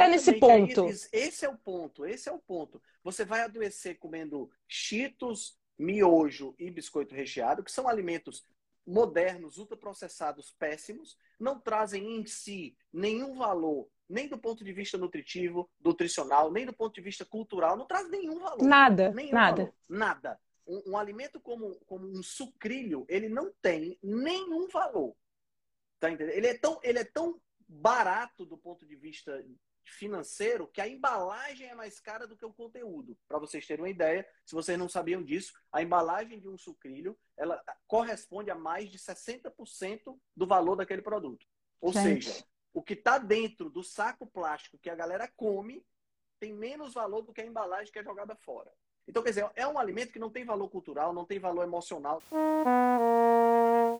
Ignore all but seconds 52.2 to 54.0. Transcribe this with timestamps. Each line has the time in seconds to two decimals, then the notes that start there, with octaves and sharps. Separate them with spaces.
52.33 D#4
52.65 B3
52.97 A#3